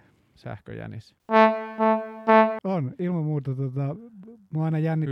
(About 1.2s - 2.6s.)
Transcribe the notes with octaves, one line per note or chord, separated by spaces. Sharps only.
A3
A3
A3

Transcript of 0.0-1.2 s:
sähköjänis.